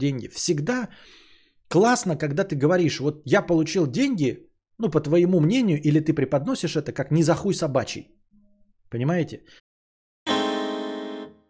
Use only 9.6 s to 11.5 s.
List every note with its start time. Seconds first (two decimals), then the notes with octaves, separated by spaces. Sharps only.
10.27 G#3 A3 C4 D4 D#4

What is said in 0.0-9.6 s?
деньги. Всегда классно, когда ты говоришь, вот я получил деньги, ну, по твоему мнению, или ты преподносишь это как не за хуй собачий. Понимаете?